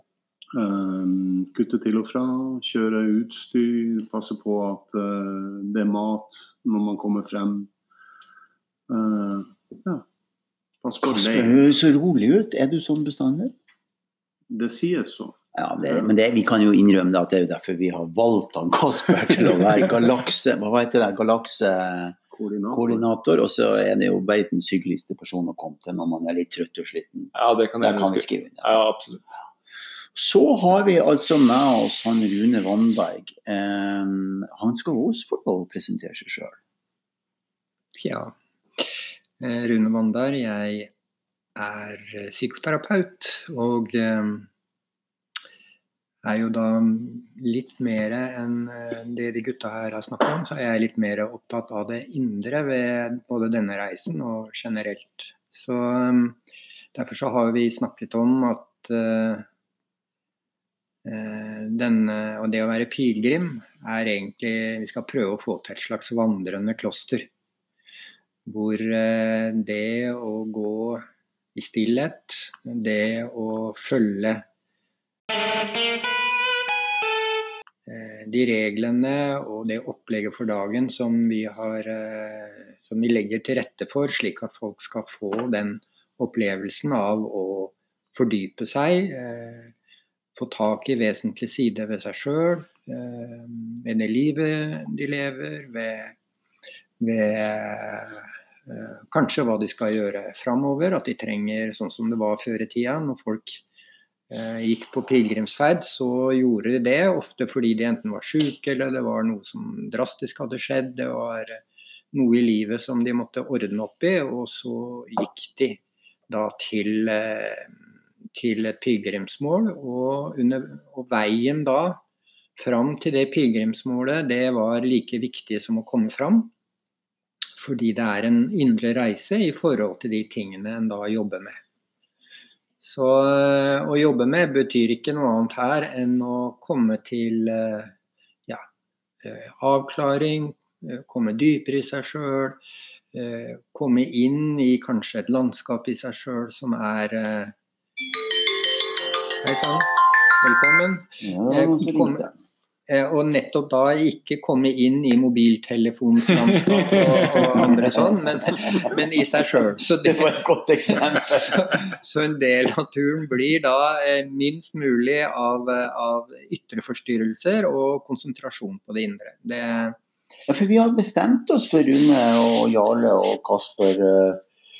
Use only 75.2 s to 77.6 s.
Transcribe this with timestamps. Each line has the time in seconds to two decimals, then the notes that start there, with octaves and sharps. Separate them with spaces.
75.30 G#3 A3
75.75 A#3
76.04 B4
76.69 G#5
77.02 A4